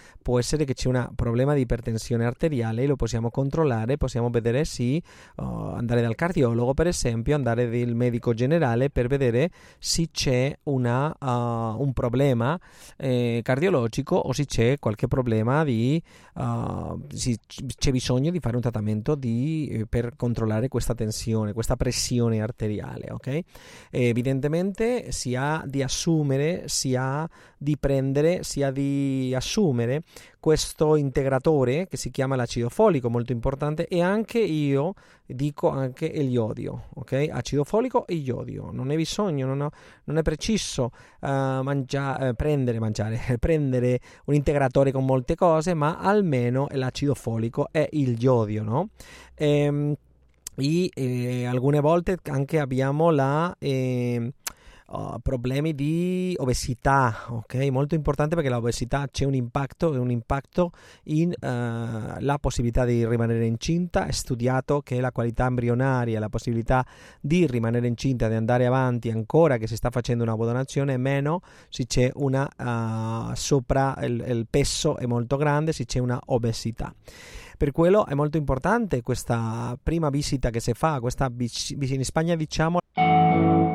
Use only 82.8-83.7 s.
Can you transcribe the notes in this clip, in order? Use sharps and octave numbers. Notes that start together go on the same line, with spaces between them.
F#2 E3 A3 F#5
F#2 E3 A3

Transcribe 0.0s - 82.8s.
può essere che c'è un problema di ipertensione arteriale, lo possiamo controllare, possiamo vedere se uh, andare dal cardiologo, per esempio, andare dal medico generale per vedere se c'è una, uh, un problema eh, cardiologico o se c'è qualche problema di, uh, se c'è bisogno di fare un trattamento di eh, per controllare questa tensione, questa pressione arteriale. Okay? evidentemente si ha di assumere, si ha di prendere, si ha di assumere questo integratore che si chiama l'acido folico, molto importante, e anche io dico anche l'iodio, ok? Acido folico e iodio. Non è bisogno, non, ho, non è preciso uh, mangia, uh, prendere, mangiare, prendere un integratore con molte cose, ma almeno l'acido folico e il iodio, no? Ehm, e eh, alcune volte anche abbiamo la eh, uh, problemi di obesità, ok? Molto importante perché l'obesità c'è un impatto, un impatto in uh, la possibilità di rimanere incinta. È studiato che la qualità embrionaria, la possibilità di rimanere incinta, di andare avanti ancora che si sta facendo una donazione, è meno se c'è una uh, sopra il, il peso è molto grande, se c'è una obesità. Per quello è molto importante questa prima visita che si fa, questa in Spagna diciamo